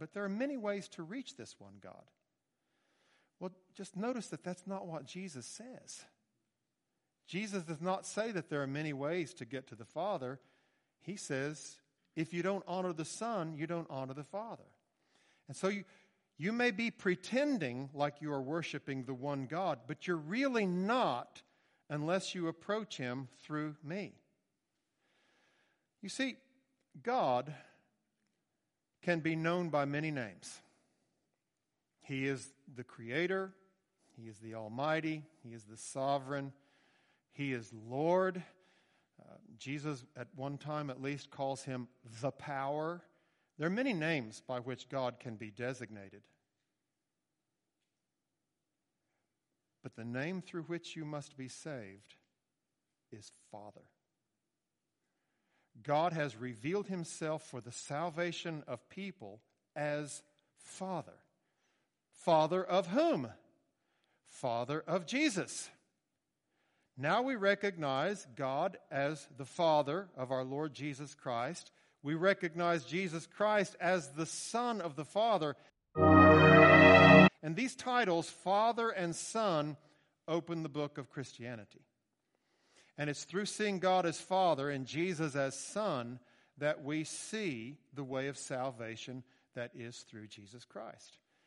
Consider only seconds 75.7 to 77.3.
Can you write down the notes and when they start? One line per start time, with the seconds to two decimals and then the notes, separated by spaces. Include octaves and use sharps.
75.95 F#2 D#3 D#5
76.47 E5